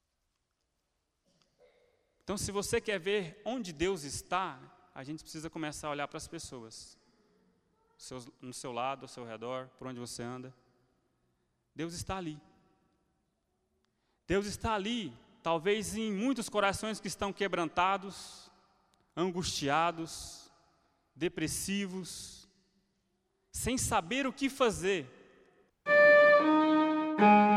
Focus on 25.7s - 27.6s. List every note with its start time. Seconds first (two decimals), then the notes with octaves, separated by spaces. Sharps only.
25.87 D5
26.43 D#4
27.18 G#3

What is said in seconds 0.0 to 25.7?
Então, se você quer ver onde Deus está, a gente precisa começar a olhar para as pessoas. no seu lado, ao seu redor, por onde você anda. Deus está ali. Deus está ali, talvez em muitos corações que estão quebrantados, angustiados, depressivos, sem saber o que fazer.